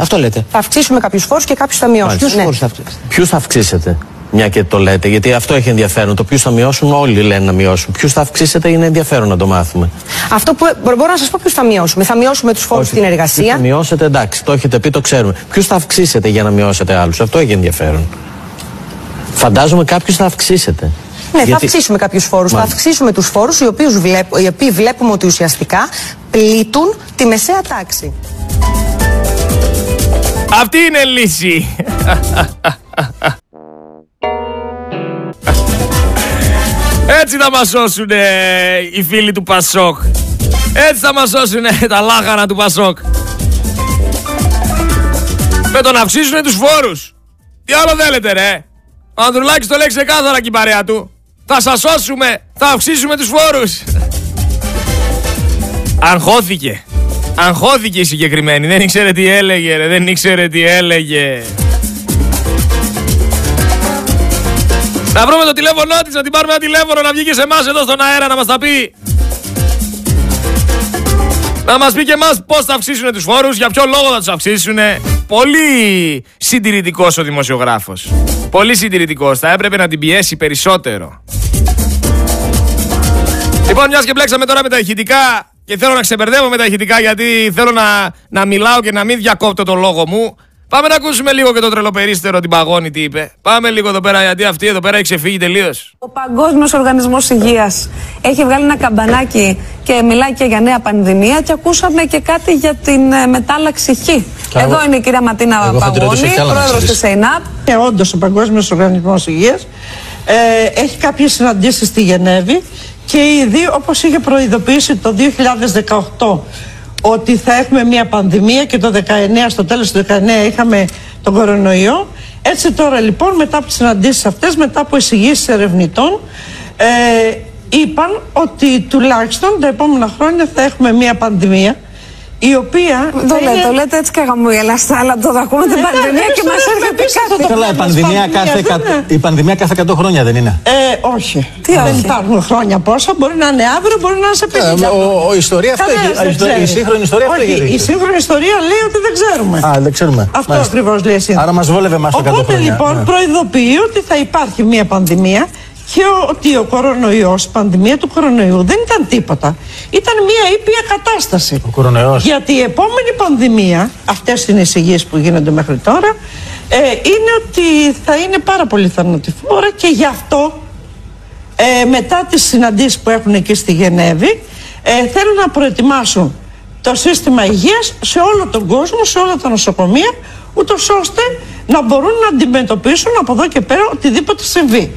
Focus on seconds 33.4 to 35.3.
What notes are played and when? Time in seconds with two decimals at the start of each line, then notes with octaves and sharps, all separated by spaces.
33.53 D#2
34.23 D#2 B3 G#4 A#4 D#5 F#5
34.92 D3 E3 F#3 G3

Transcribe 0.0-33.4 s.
Αυτό λέτε. Θα αυξήσουμε κάποιους φόρους και κάποιους θα μειώσουμε. Ποιου Ναι. φόρους θα αυξήσετε; Ποιους θα αυξήσετε, μια και το λέτε, γιατί αυτό έχει ενδιαφέρον. Το ποιους θα μειώσουν, όλοι λένε να μειώσουν. Ποιους θα αυξήσετε είναι ενδιαφέρον να το μάθουμε. Αυτό που μπο- μπορώ να σας πω ποιους θα μειώσουμε. Θα μειώσουμε τους φόρους στην Ποιους εργασία. θα μειώσετε, εντάξει, το έχετε πει, το ξέρουμε. Ποιους θα αυξήσετε για να μειώσετε άλλους, αυτό έχει ενδιαφέρον. Φαντάζομαι κάποιους θα αυξήσετε. Ναι, θα Γιατί- αυξήσουμε κάποιους φόρους. Θα Μάλιστα. αυξήσουμε τους φόρους οι, οποίους βλέπ- οι οποίοι βλέπουμε ότι ουσιαστικά πλήττουν τη μεσαία τάξη. Αυτή είναι λύση.